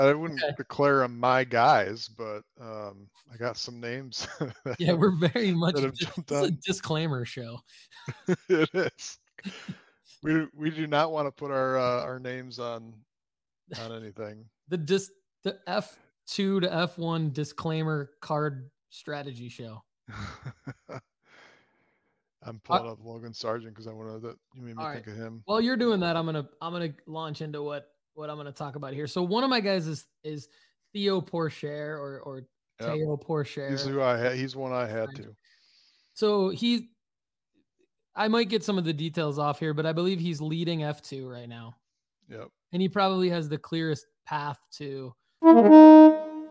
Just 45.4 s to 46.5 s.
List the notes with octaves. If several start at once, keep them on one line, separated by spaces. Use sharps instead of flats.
E4
A#3
G#3
D#4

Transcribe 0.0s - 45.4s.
I wouldn't okay. declare them my guys, but um, I got some names. yeah, we're very much just, a disclaimer show. it is. we we do not want to put our uh, our names on on anything. The dis the F two to F1 disclaimer card strategy show. I'm pulling uh, up Logan Sargeant because I want to. You made me think right. of him. While you're doing that, I'm gonna I'm gonna launch into what what I'm gonna talk about here. So one of my guys is is Theo Pourchaire or or yep. Theo Pourchaire. He's who I had. He's one I had to. So he, I might get some of the details off here, but I believe he's leading F2 right now. Yep. And he probably has the clearest path to